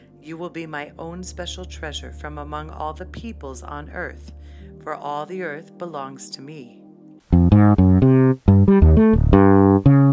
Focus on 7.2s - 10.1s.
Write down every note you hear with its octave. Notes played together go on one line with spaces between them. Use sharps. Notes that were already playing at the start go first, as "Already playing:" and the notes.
F2
G#2
F#2
C3
G2
G3
D#2
A3
D1
G2
C#3